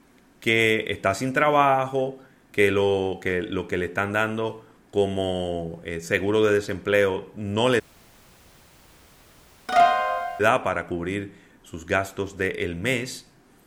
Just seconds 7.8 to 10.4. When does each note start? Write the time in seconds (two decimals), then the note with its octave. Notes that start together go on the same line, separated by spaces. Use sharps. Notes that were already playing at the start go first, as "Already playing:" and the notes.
9.69 F#5
9.72 D#5
9.76 F5
9.80 C5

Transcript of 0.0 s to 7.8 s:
que está sin trabajo, que lo que, lo que le están dando como eh, seguro de desempleo no le